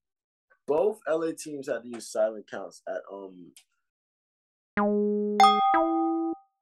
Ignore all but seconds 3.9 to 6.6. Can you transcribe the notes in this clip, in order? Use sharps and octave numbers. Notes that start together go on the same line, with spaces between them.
G#3
G5 D#6
E4